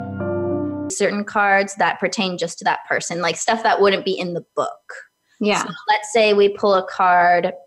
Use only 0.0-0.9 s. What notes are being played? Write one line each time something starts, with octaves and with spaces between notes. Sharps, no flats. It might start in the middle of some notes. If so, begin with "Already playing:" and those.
Already playing: G2 C3 F5 F6
F3 D5 D6
D4